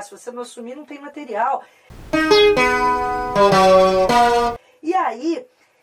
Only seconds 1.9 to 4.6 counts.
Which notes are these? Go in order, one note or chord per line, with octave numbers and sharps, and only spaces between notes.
D#4
G#4
B3
G3
F#3
A#3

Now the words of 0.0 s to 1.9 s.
Se você não assumir, não tem material.